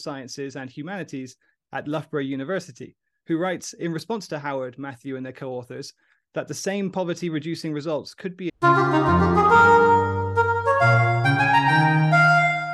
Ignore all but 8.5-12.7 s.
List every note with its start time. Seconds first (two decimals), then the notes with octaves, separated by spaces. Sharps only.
8.62 C#3 F4
8.77 G4
8.92 D#4
9.07 F2 F4
9.21 G4
9.36 G#4
9.49 G2 A#4
10.36 A#4
10.66 C#5
10.80 A#2 F5
11.24 C#3 G5
11.39 G#5
11.53 A#5
11.67 D#3 G5
12.12 F5